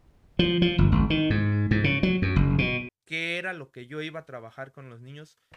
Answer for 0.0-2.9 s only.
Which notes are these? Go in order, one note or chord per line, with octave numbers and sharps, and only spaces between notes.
F3
F3
G1
G#1
D#3
G#2
G#2
C#3
F#3
F#2
F#1
B2